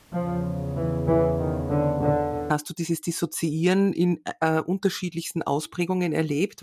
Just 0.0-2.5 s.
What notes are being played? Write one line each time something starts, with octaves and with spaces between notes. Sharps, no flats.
E2 C#3 F3
E3
E3
D#3
D3
D3